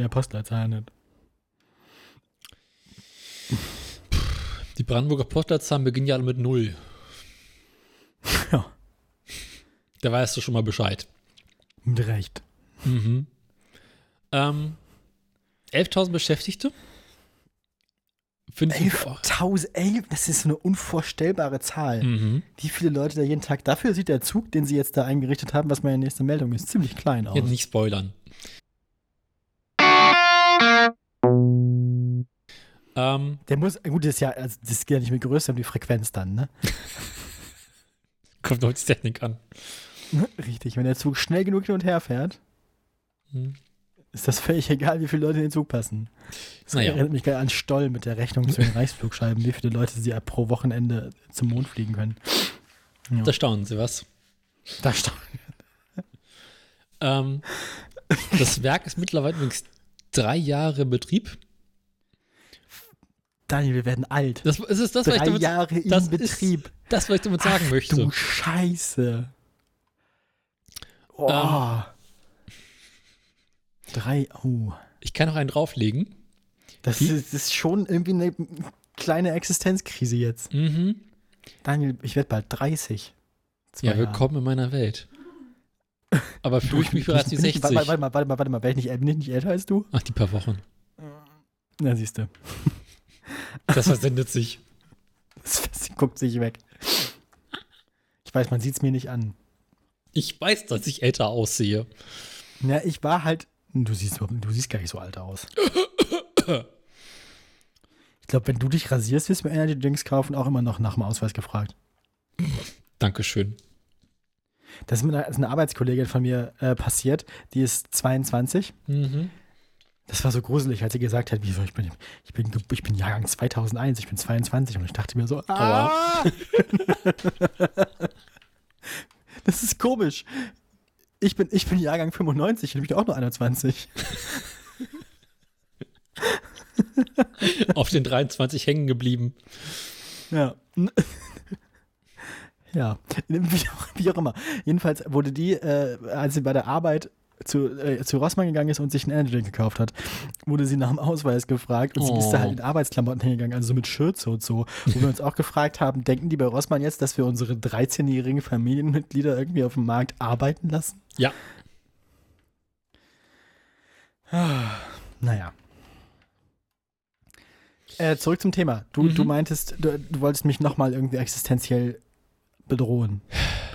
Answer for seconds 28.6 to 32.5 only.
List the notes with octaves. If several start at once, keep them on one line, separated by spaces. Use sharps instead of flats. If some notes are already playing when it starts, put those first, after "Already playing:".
D4 F#4
F4
A#3
B2